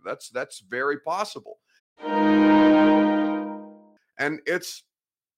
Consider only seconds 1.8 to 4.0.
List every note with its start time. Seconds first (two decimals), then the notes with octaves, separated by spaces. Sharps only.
2.03 G#3 D#4 F4 A#4 B4 G5